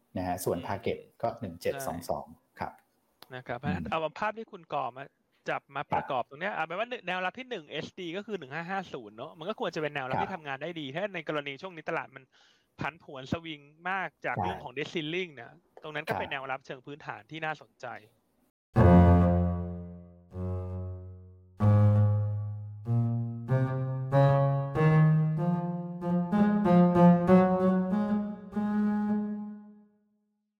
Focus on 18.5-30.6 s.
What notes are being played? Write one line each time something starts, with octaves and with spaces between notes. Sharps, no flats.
F2
F#2
G#2
A#2
C3
C#3
D#3
F3
F3
G#3
F3
F3
F#3
F#3
G#3
G#3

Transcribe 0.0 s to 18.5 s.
นะฮะส่วน Target ก็ 1722นะครับเอาภาพที่คุณก่อมา จับมาประกอบตรงนี้เอาเป็นว่าแนวรับที่หนึ่ง SD ก็คือหนึ่งห้าห้าศูนย์เนาะมันก็ควรจะเป็นแนวรับที่ทำงานได้ดี ถ้าในกรณีช่วงนี้ตลาดมัน ผันผวนสวิงมากจากเรื่องของเดซิลลิงเนี่ยตรงนั้นก็เป็นแนวรับเชิงพื้นฐานที่น่าสนใจ